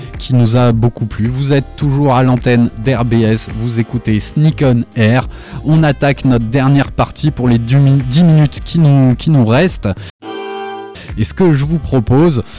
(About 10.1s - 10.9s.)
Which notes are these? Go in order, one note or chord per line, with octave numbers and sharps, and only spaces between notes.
A2 G4 G5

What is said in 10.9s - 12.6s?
Et ce que je vous propose,